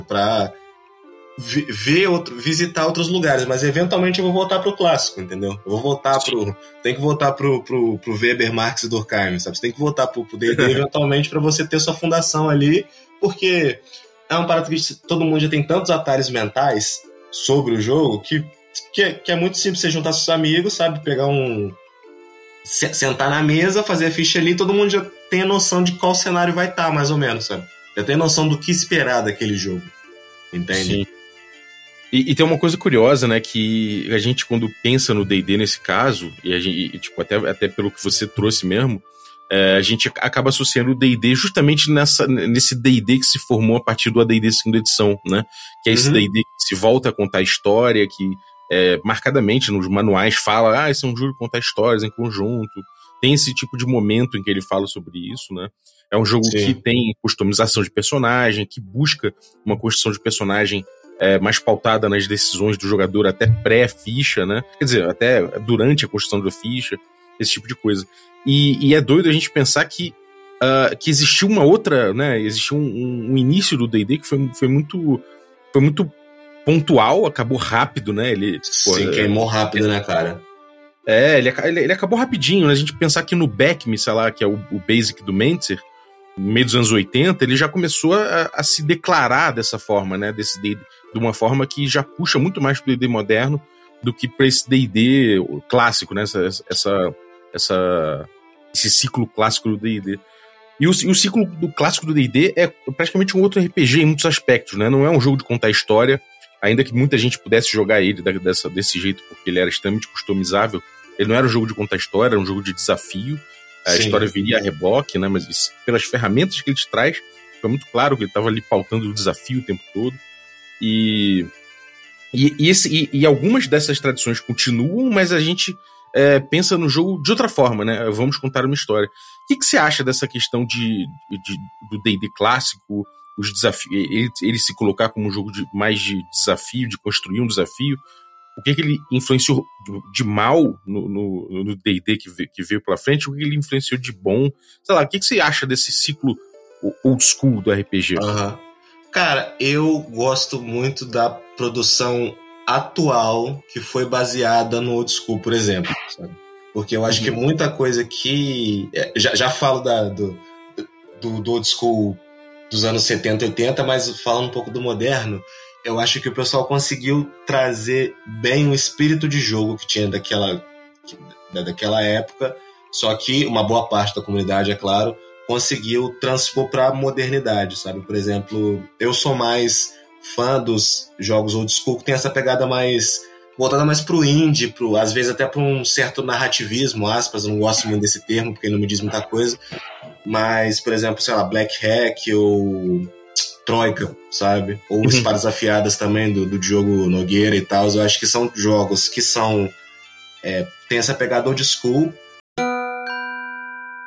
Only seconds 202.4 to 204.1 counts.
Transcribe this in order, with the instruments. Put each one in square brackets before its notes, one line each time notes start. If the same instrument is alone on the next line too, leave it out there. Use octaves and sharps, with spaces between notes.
[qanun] B3 [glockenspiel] F6 F#6 D7
[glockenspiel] B5 G6